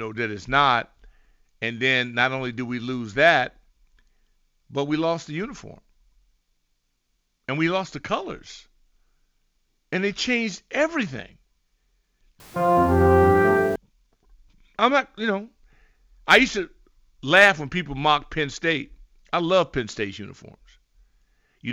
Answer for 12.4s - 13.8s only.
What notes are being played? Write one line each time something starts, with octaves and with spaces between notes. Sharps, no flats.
F3 F4
F2
G4
F3
G2
A3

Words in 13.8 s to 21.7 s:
I'm not, you know, I used to laugh when people mock Penn State. I love Penn State's uniforms. You